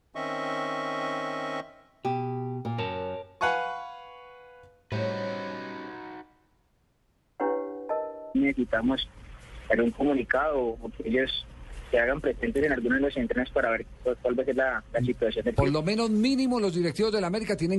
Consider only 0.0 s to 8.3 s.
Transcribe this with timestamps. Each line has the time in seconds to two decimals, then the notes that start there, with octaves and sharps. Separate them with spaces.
0.15 D#3 C4 C#4 D#5 E5 C#6
2.05 B2 G4
2.65 A#2
2.78 F#2 A#4 C#5 A5
3.41 B4 F5 F#5 G#5 C#6
4.92 A2 G3 C#4 D#4 F#4 B4 C5
7.40 D4 E4 G4 B4 C#5 F#5
7.89 A#4 D#5 A5